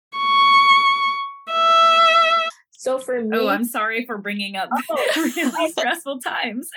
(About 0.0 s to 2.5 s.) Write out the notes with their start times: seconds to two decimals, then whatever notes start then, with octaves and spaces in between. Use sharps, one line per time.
0.18 C#6
1.52 E5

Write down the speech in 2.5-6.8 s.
So for me, oh, I'm sorry for bringing up oh, really stressful times.